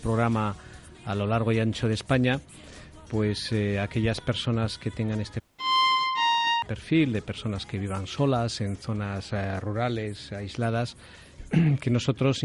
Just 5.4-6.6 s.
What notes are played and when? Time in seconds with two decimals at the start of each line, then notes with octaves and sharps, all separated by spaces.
5.63 C6
6.17 A#5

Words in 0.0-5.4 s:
programa a lo largo y ancho de España, pues eh, aquellas personas que tengan este